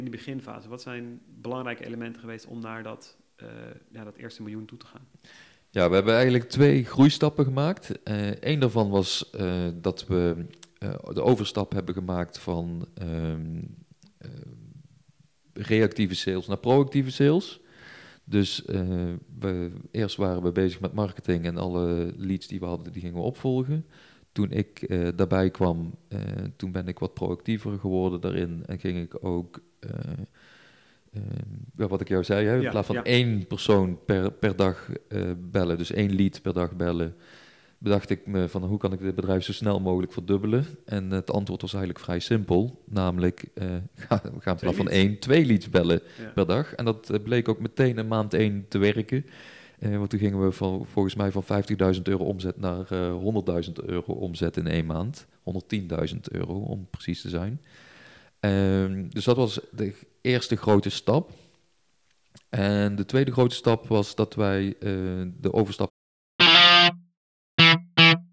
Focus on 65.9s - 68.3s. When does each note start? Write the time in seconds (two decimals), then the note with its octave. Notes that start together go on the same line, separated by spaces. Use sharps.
66.40 F3
66.47 E3
66.55 F3
67.59 E3
67.99 E3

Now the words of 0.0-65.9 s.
die beginfase. Wat zijn belangrijke elementen geweest om naar dat, eh, ja, dat eerste miljoen toe te gaan? Ja, we hebben eigenlijk twee groeistappen gemaakt. Eén daarvan was eh, dat we eh, de overstap hebben gemaakt van ehm, eh, reactieve sales naar proactieve sales. Dus eh, we, eerst waren we bezig met marketing en alle leads die we hadden, die gingen we opvolgen. Toen ik eh, daarbij kwam, eh, toen ben ik wat proactiever geworden daarin en ging ik ook, eh, eh, ja, wat ik jou zei, hè, in Ja, plaats van ja. één persoon per, per dag bellen, dus één lead per dag bellen, bedacht ik me van hoe kan ik dit bedrijf zo snel mogelijk verdubbelen. En het antwoord was eigenlijk vrij simpel, namelijk ga, we gaan in plaats van één, twee leads bellen Ja. per dag. En dat bleek ook meteen in maand één te werken. Eh, want toen gingen we van, volgens mij van 50.000 euro omzet naar eh 100.000 euro omzet in één maand. 110.000 euro om precies te zijn. Ehm, dus dat was de eerste grote stap. En de tweede grote stap was dat wij eh, de overstap